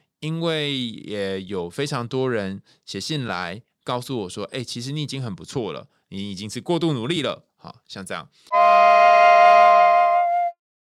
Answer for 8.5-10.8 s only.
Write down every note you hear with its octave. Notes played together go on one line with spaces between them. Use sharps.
D#5 F5 C6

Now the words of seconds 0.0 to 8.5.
因为也有非常多人写信来告诉我说：“哎，其实你已经很不错了，你已经是过度努力了。”好像这样。